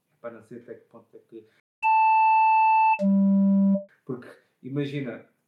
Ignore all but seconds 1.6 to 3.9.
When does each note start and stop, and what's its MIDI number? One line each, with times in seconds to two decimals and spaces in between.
1.83 2.93 81
3.01 3.74 55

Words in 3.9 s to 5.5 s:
Porque imagina,